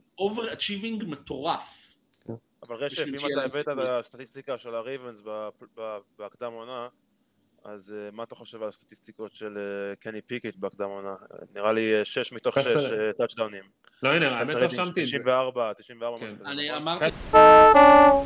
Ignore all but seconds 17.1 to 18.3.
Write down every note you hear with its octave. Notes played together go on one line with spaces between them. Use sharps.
D#4 A4
C#4 D4